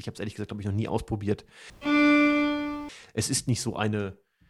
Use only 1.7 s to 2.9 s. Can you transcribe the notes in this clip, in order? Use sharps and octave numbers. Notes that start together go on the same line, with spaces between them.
D4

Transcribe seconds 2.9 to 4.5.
Es ist nicht so eine,